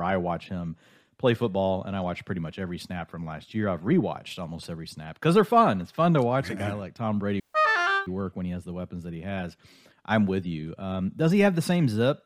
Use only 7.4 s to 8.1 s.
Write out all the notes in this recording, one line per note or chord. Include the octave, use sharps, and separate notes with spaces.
D#5
A4
F4
G4